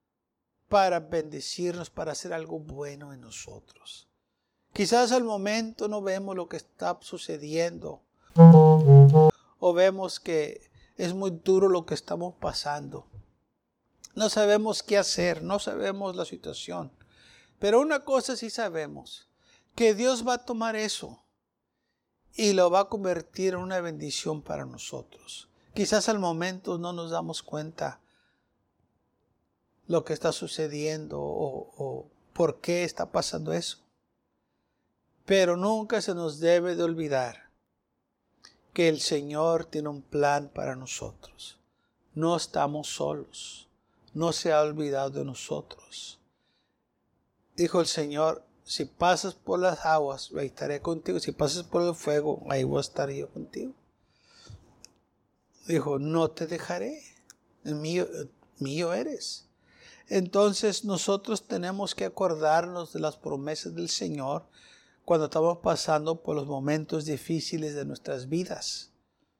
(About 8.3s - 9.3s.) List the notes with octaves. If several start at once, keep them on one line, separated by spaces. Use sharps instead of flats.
E3
D#3
C#3
D#3